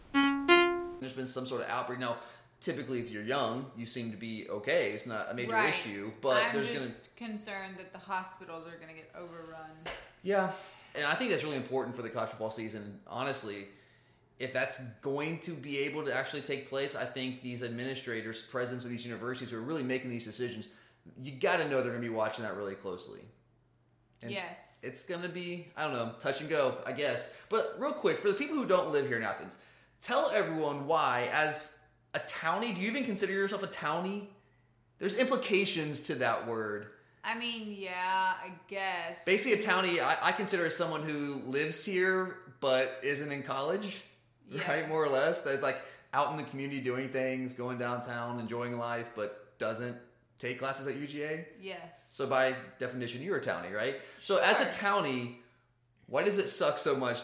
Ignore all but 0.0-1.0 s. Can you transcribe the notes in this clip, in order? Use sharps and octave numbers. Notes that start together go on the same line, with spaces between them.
C#4
F4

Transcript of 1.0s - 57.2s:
there's been some sort of outbreak. Now, typically, if you're young, you seem to be okay. It's not a major Right. issue, but I'm there's just to concerned that the hospitals are going to get overrun. Yeah, and I think that's really important for the college football season. Honestly, if that's going to be able to actually take place, I think these administrators, presidents of these universities who are really making these decisions, you got to know they're going to be watching that really closely. And Yes. It's going to be, I don't know, touch and go, I guess. But real quick, for the people who don't live here in Athens, tell everyone why, as a townie, do you even consider yourself a townie? There's implications to that word. I mean, yeah, I guess. Basically, a townie I, I consider as someone who lives here but isn't in college, right? More or less. That's like out in the community doing things, going downtown, enjoying life, but doesn't take classes at UGA. Yes. So by definition, you're a townie, right? So as a townie, why does it suck so much